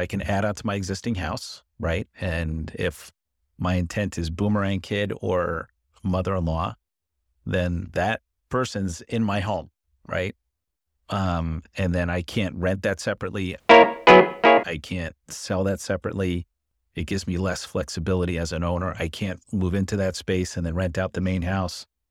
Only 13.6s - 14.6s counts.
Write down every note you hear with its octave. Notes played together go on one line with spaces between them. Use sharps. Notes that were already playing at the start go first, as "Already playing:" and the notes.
A#3 E4 A#4 C#5
F#3 B3 E4 G#4 B4
A#3 E4 G#4 C#5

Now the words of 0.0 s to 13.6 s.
I can add on to my existing house, right? And if my intent is boomerang kid or mother in law, then that person's in my home, right? Um, and then I can't rent that separately.